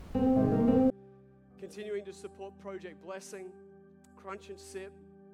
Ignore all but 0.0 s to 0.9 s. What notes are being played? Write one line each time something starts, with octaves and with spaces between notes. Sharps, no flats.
C4
C3 D#3 G#3
A#3
C4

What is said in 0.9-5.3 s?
Continuing to support Project Blessing, Crunch and Sip